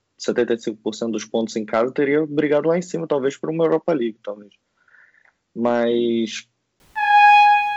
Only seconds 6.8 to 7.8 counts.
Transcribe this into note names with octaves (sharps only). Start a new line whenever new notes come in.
G#5